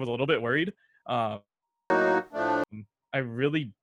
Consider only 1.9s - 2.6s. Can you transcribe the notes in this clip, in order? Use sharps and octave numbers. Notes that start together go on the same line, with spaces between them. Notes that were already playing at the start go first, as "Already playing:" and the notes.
Already playing: A2 F#3 A#3 D#4 F#4
A2 F3 A3 D4